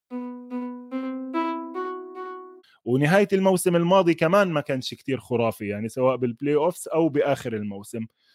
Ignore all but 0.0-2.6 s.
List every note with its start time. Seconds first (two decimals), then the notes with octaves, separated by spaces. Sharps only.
0.11 B3
0.51 B3
0.92 C4
1.34 E4
1.75 F#4
2.16 F#4